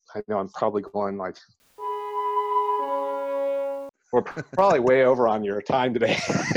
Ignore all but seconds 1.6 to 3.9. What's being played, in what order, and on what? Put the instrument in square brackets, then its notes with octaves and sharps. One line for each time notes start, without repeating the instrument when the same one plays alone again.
[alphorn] G#4 [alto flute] B5
[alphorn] C#4